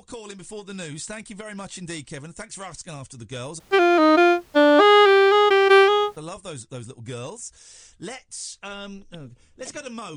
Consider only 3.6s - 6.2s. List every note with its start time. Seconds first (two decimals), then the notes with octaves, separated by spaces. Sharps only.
3.73 G4
3.79 F4
3.99 D#4
4.17 F4
4.55 D4
4.80 G#4
5.06 G4
5.32 G#4
5.51 G4
5.70 G4
5.89 G#4